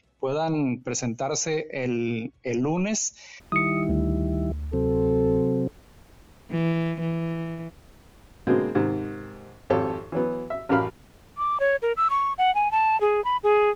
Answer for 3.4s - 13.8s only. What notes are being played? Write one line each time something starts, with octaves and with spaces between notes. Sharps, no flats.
D#3 G3 E4 D#6 C#7
D2
C3 F#3 C4 A4
E3
E3
B2 D3 G#3 A#3 C4
G#2 C3 D#3
G#1 F2 G4 A4 C#5 C#6
E3 F#3 B3
E5
A1 F#2 G4 A#4 F5 B5
D6
C#5
A#4
E6
C#6
F#5
G#5
A5
G#4
B5
G#4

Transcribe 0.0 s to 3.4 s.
puedan presentarse el, lunes.